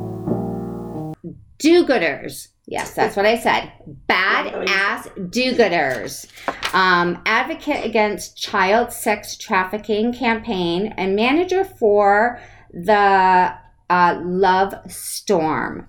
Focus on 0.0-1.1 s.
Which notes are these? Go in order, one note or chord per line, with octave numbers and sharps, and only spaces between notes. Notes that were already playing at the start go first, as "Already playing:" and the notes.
Already playing: A1 A2 F#3
A#1 A#2 G3
D#3